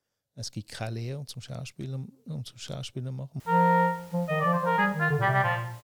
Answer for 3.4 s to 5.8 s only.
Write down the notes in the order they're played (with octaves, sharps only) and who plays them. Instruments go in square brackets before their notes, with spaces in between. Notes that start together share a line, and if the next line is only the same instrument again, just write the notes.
[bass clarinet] F3 [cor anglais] A#4
[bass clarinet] F3
[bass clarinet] D#3 [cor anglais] D#5
[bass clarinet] F3 [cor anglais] D5
[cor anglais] C5
[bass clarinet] F3 [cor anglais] A#4
[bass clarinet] G3 [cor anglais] G#4
[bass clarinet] D#3
[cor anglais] F4
[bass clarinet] D3
A#2
[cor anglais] G3
[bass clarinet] C3
[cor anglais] G3
[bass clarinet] A#2 [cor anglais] F3